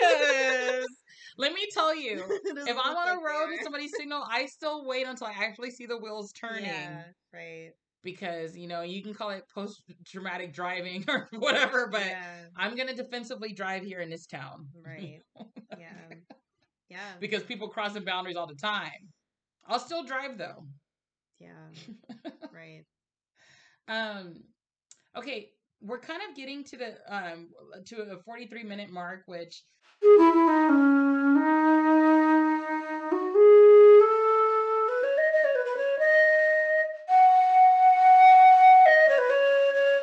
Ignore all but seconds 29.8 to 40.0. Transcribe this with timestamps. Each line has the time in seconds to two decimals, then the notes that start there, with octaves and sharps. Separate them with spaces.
30.02 G#4
30.17 E4
30.32 E4
30.47 D#4
30.69 C#4
31.35 D#4
33.11 F#4
33.34 G#4
34.00 A4
34.88 B4
35.03 C#5
35.17 D#5
35.32 D#5
35.44 C#5
35.55 B4
35.65 B4
35.77 C#5
35.98 D#5
37.09 F#5
38.85 D#5
39.08 C#5
39.18 B4
39.30 C#5
39.74 C#5